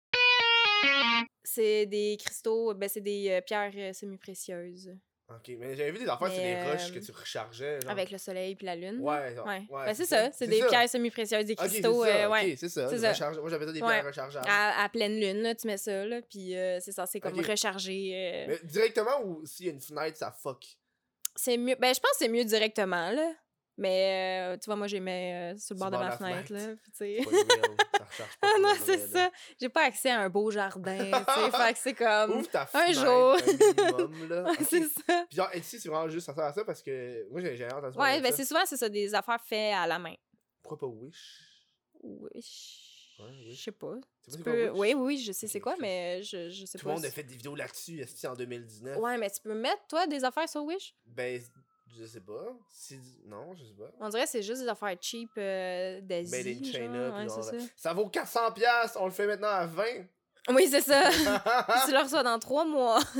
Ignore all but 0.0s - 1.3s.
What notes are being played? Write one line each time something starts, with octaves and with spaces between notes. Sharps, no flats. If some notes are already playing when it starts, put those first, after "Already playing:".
B4
A#4
G#4
C#4
A#3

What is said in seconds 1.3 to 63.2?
C'est des cristaux, ben, c'est des euh, pierres euh, semi-précieuses. Ok, mais j'avais vu des affaires, c'est des roches euh, que tu rechargeais. Genre. Avec le soleil puis la lune. Ouais, genre, Ouais. ouais, Ben, c'est ça, c'est des ça. pierres semi-précieuses, des c'est cristaux. ça, euh, ok, ouais. c'est ça. c'est ça. Moi, j'avais ça des Ouais. pierres rechargeables. À, à pleine lune, là, tu mets ça, là, puis euh, c'est censé comme Ok. recharger. euh, Mais directement ou s'il y a une fenêtre, ça fuck? C'est mieux. Ben, je pense que c'est mieux directement, là. Mais, euh, tu vois, moi, j'ai mis euh, sur le bord de ma fenêtre, fenêtre. là. puis ça. Ah non, c'est ça. J'ai pas accès à un beau jardin, tu sais. fait que c'est comme. Ouvre ta un fenêtre, jour. un minimum, là. Ouais, c'est ça. Puis genre, Etsy, c'est vraiment juste ça sert à ça parce que moi, j'ai jamais entendu Ouais, parler de ben, c'est souvent, c'est ça, des affaires faites à la main. Pourquoi pas Wish? Oui. Ouais, oui. Je sais pas. Tu peux... Oui, oui, je sais c'est quoi, mais je, je sais Tout pas. le monde a fait des vidéos là-dessus, en 2019. Ouais, mais tu peux mettre, toi, des affaires sur Wish? Ben, je sais pas. Si... Non, je sais pas. On dirait que c'est juste des affaires cheap euh, d'Asie. Made in genre. China, Ouais, genre, ça. ça vaut 400$, piastres, on le fait maintenant à 20$. Oui, c'est ça. Tu le reçois dans trois mois.